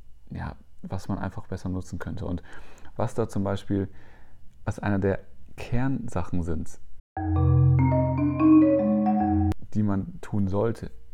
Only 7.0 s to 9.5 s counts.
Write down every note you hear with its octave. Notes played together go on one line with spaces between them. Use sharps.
F2
C3
C4
D#5
D4
D#4
C#5
G#3
F#5
F2